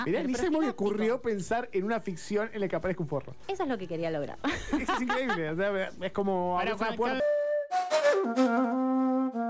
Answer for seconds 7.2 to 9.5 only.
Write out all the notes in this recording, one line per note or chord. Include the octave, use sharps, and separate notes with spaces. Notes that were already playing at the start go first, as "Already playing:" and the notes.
Already playing: D5
F#5
D#5
D5
G4
A#3
C4
A#3
C4
A#3
C4
A#3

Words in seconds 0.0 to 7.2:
Mirá, ni se me ocurrió pensar en una ficción en la que aparezca un forro. Eso es lo que quería lograr. Es increíble. o sea, es como abrir una cada, puerta.